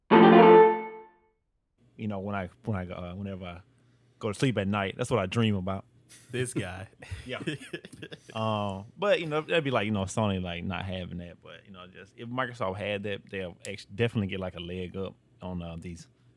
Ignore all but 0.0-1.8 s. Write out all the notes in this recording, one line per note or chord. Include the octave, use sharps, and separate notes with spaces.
A2 F3 A3 A4
G4
F4
A#4
A4